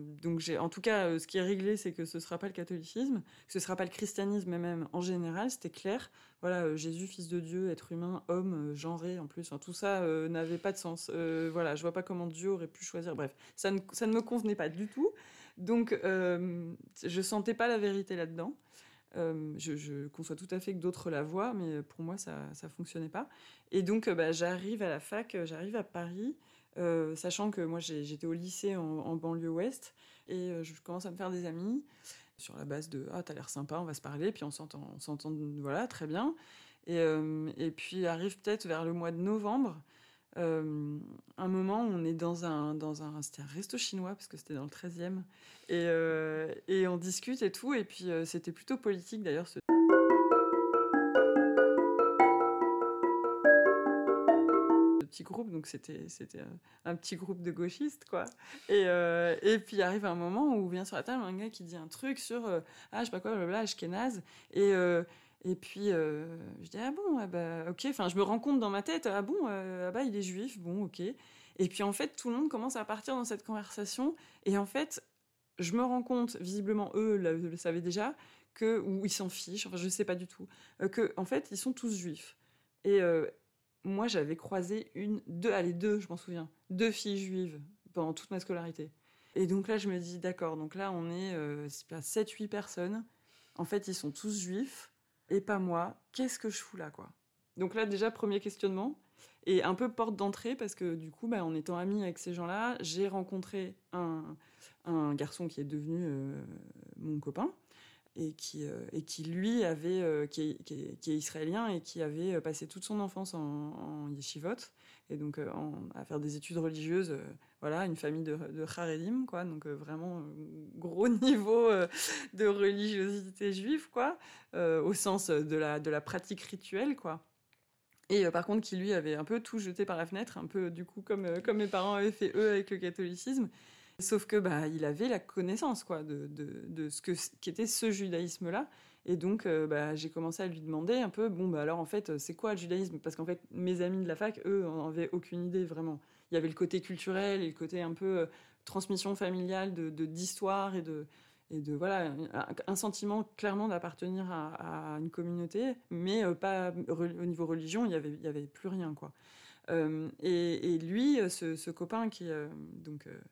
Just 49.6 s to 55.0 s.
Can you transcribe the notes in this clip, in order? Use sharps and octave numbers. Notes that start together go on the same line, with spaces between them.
E4
G4 C5
F4
A#4
F4
A#4
D4
A4 C5
D4
A4 C5
F4
A#4
F4 G5
A#4
F4
A#4
F4
A#4
D4 D5
G4 A#4
D4
G4 A#4
E4 E5
G4 A#4
E4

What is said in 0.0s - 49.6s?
donc en tout cas, euh, ce qui est réglé, c'est que ce sera pas le catholicisme, que ce sera pas le christianisme même en général, c'était clair. Voilà, Jésus, fils de Dieu, être humain, homme, genré en plus, tout ça n'avait pas de sens. voilà, je vois pas comment Dieu aurait pu choisir. Bref, ça ne, ça ne me convenait pas du tout. Donc, je sentais pas la vérité là-dedans. Euh, je, conçois tout à fait que d'autres la voient, mais pour moi, ça ne fonctionnait pas. Et donc, euh, bah, j'arrive à la fac, euh, j'arrive à Paris, sachant que moi, j'étais au lycée en, banlieue ouest, et je commence à me faire des amis sur la base de Ah, t'as l'air sympa, on va se parler, puis on s'entend, voilà, très bien. Et, et puis arrive peut-être vers le mois de novembre, euh, un moment, on est dans un, dans un, un resto chinois parce que c'était dans le 13e, et, euh, et on discute et tout, et puis euh, c'était plutôt politique d'ailleurs ce